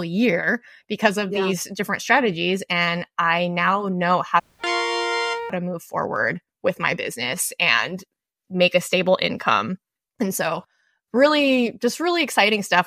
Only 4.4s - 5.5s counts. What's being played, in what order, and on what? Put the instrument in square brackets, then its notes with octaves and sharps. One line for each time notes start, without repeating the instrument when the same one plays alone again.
[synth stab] F4 C#6 [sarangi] A#4 [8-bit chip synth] F5 C6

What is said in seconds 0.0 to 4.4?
year because of yeah. these different strategies, and I now know how